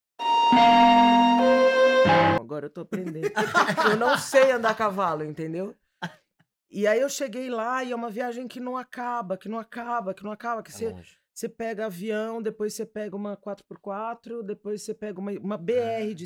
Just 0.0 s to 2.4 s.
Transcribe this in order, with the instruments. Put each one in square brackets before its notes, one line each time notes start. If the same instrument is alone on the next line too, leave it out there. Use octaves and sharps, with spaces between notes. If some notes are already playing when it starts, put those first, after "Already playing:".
[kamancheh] A#5
[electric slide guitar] B3 F5
[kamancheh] C5
[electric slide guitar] G2 E3 G#5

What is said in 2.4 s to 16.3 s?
Agora eu tô aprendendo. eu não sei andar a cavalo, entendeu? E aí eu cheguei lá e é uma viagem que não acaba, que não acaba, que não acaba, que é você, você pega avião, depois você pega uma 4x4, depois você pega uma, uma BR de